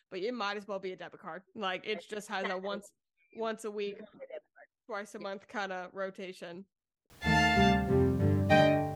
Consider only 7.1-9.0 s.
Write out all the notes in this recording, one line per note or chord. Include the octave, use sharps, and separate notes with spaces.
D#2 D#3 A3 F5 A5
D2 C3 G3
F2 C3 G3
G2 D3 G3
G2 D3 A3 D#5 G5